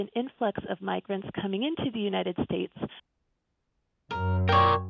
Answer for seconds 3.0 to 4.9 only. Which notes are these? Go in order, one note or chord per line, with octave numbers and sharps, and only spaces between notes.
F#2 A#4
A#4 C#5 D5 G5